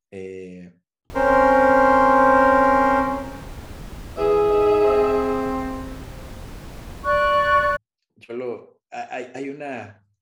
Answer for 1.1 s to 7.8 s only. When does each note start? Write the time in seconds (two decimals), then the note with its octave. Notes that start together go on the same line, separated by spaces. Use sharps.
1.15 C4 C#4 A#4 C5
4.17 E3 G#4 E5
4.50 D#4
4.84 C4
7.05 D5 C#6 F#6